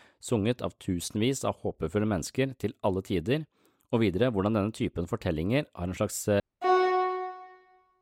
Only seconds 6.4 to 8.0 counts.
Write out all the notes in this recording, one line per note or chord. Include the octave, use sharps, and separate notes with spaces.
F#4